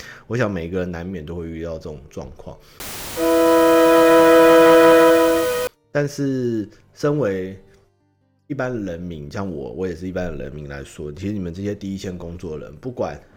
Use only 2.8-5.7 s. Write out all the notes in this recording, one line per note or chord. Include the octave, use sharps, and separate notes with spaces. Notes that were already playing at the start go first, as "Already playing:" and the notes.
E4 B4 D#5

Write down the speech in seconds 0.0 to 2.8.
我想每个人难免都会遇到这种状况。